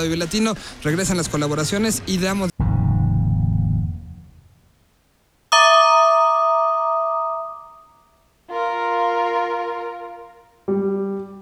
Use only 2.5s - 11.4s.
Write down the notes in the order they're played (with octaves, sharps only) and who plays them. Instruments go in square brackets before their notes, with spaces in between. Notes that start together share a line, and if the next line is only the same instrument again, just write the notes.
[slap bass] F1 D#2 G#2 C#3
[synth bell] E5 A#5 D6 D#6
[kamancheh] F4 A#4
[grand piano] G3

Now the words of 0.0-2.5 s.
a Latino. Regresan las colaboraciones y damos